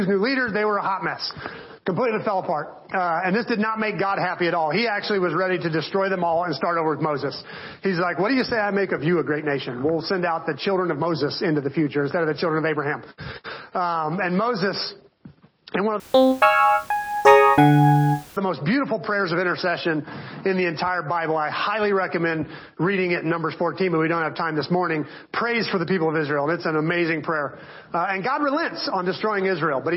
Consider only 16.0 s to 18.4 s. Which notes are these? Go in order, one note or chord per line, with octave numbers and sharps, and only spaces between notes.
C4
D#5 G#5 C#6 E6 F6
G#5
G#4 C#5 G#5 A#5 C#6 D#6
D3 F#5 G#5 G#6